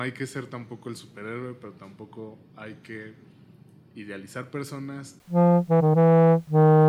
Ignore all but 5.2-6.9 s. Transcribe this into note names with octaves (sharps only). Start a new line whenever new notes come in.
F3
E3
D#3
E3
D#3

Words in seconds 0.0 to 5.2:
hay que ser tampoco el superhéroe, pero tampoco hay que idealizar personas